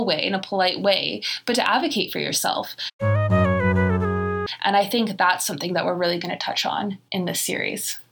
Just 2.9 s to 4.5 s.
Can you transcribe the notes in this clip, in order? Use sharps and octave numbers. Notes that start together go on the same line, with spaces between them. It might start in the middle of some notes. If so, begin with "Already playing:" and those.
G#2 C#5
D#5
F#2 D#5
C#5
F#2 B4
B4
A4
A4
G#4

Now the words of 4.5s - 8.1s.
And I think that's something that we're really going to touch on in this series.